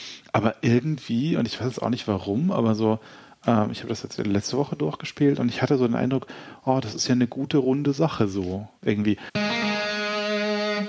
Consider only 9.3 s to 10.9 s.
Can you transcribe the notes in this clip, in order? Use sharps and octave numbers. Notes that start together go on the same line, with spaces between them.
G#3
A#3
G#3